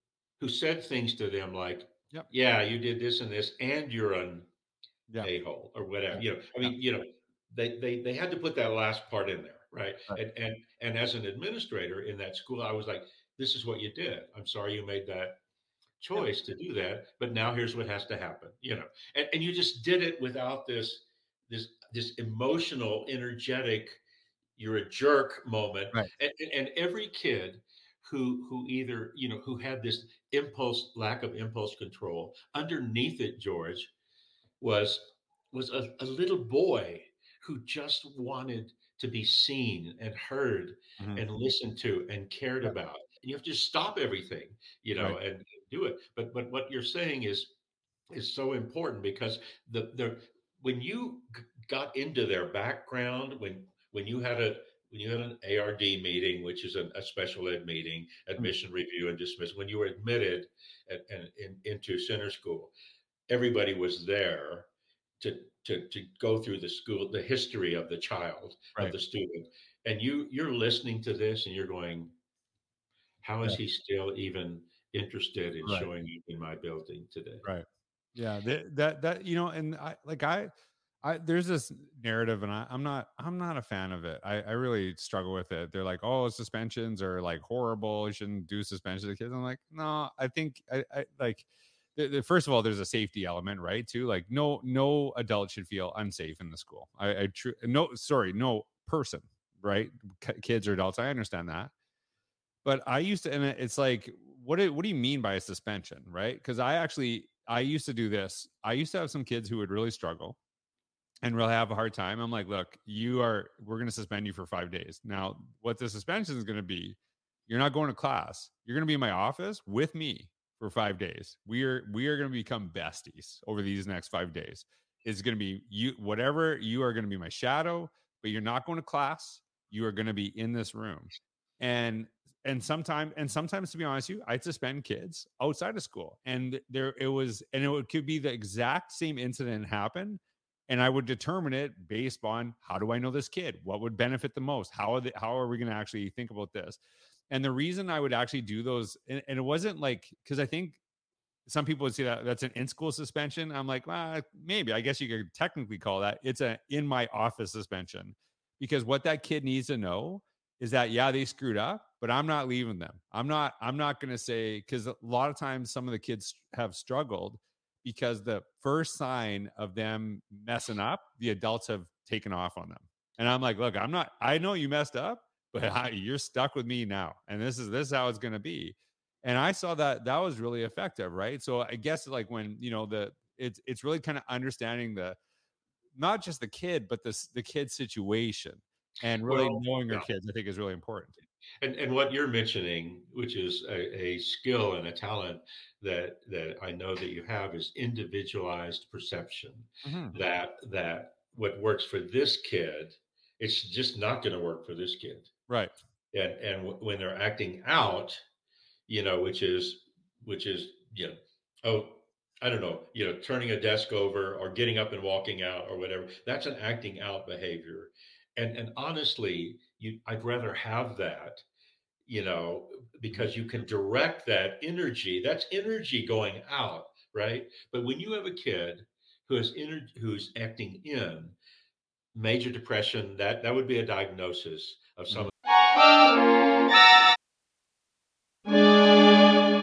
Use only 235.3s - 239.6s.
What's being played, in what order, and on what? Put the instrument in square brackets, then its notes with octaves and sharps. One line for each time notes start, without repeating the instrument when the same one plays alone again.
[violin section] F#5 G#5 A#5 C#6
D4 D#5 G5 D6 E6 F6
A#3 C#4 F4
F#5 A#5 D6 E6 A6 A#6
[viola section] G#3 D4 G#4 D5 G#5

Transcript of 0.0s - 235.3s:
who said things to them like, yep. "Yeah, you did this and this, and you're an a hole or whatever." You know, I mean, you know, they they they had to put that last part in there, right? right? And and and as an administrator in that school, I was like, "This is what you did. I'm sorry you made that." choice to do that but now here's what has to happen you know and, and you just did it without this this this emotional energetic you're a jerk moment right. and, and every kid who who either you know who had this impulse lack of impulse control underneath it george was was a, a little boy who just wanted to be seen and heard mm-hmm. and listened to and cared yeah. about and you have to stop everything you know right. and do it but but what you're saying is is so important because the the when you got into their background when when you had a when you had an ARD meeting, which is a, a special ed meeting, admission review and dismissal, when you were admitted at, in, into center school, everybody was there to, to, to go through the school, the history of the child, right. of the student. And you, you're listening to this and you're going, how is yeah. he still even interested in right. showing up in my building today? Right. Yeah. That, that, that, you know, and I, like I, I, there's this narrative, and I, am not I'm not a fan of it. I, I really struggle with it. They're like, oh, suspensions are like horrible. You shouldn't do suspensions to kids. I'm like, no, I think I, I like. First of all, there's a safety element, right? Too like no no adult should feel unsafe in the school. I, I true no sorry no person, right? C- kids or adults. I understand that, but I used to, and it's like, what do, what do you mean by a suspension, right? Because I actually I used to do this. I used to have some kids who would really struggle and really have a hard time. I'm like, look, you are, we're going to suspend you for five days. Now, what the suspension is going to be, you're not going to class. You're going to be in my office with me for five days. We are, we are going to become besties over these next five days. It's going to be you, whatever you are going to be my shadow, but you're not going to class. You are going to be in this room. And, and sometimes, and sometimes to be honest with you, I'd suspend kids outside of school. And there it was, and it could be the exact same incident happen and I would determine it based on how do I know this kid? What would benefit the most? How are they, how are we going to actually think about this? And the reason I would actually do those, and, and it wasn't like because I think some people would see that that's an in school suspension. I'm like, well, maybe I guess you could technically call that it's a in my office suspension because what that kid needs to know is that yeah they screwed up but i'm not leaving them i'm not i'm not going to say because a lot of times some of the kids have struggled because the first sign of them messing up, the adults have taken off on them. And I'm like, look, I'm not, I know you messed up, but I, you're stuck with me now. And this is, this is how it's going to be. And I saw that that was really effective. Right. So I guess like when, you know, the, it's, it's really kind of understanding the, not just the kid, but the, the kid situation and really well, knowing your yeah. kids, I think is really important. And and what you're mentioning, which is a, a, skill and a talent that that I know that you have, is individualized perception. Mm-hmm. That that what works for this kid, it's just not going to work for this kid. Right. And and w- when they're acting out, you know, which is which is you know, oh, I don't know, you know, turning a desk over or getting up and walking out or whatever. That's an acting out behavior and and honestly you i'd rather have that you know because you can direct that energy that's energy going out right but when you have a kid who is in, who's acting in major depression that that would be a diagnosis of some mm-hmm.